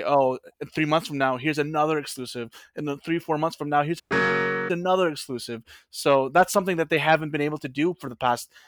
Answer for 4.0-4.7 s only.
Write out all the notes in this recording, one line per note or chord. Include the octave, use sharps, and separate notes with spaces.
C#3 F#3 A#3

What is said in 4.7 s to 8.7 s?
another exclusive. So that's something that they haven't been able to do for the past